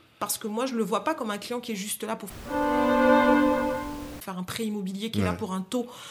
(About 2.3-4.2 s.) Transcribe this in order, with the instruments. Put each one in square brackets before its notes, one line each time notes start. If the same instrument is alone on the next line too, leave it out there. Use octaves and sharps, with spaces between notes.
[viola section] B3 D4 C5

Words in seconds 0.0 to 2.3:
parce que moi je le vois pas comme un client qui est juste là pour